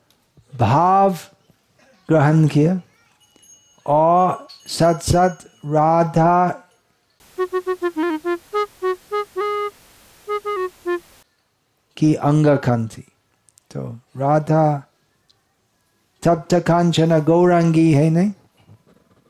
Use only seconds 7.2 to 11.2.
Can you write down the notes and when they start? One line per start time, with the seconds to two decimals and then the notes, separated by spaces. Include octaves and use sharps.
7.38 F#4
7.52 F#4
7.66 F#4
7.82 F4
7.96 D#4
8.03 F4
8.10 D#4
8.24 F4
8.53 G#4
8.82 F#4
9.11 G#4
9.36 F#4
9.41 G#4
10.28 G#4
10.45 G#4
10.56 F#4
10.86 F4